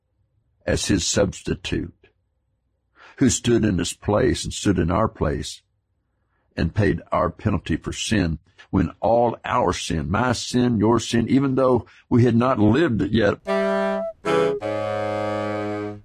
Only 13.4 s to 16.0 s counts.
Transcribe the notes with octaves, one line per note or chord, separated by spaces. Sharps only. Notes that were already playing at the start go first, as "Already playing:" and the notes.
G3 E5
G2 C#3 E3 G#4
G#2 C#5